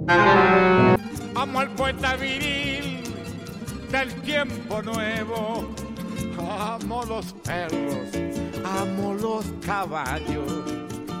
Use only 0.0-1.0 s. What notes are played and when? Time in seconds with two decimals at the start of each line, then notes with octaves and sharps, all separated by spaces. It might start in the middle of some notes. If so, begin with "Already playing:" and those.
Already playing: E1 E2 C3 D#3
0.09 F3
0.18 G#3
0.25 G3
0.35 F#3
0.77 B2 G#3 B3 E4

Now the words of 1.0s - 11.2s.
amo al poeta viril del tiempo nuevo. Amo los perros, amo los caballos,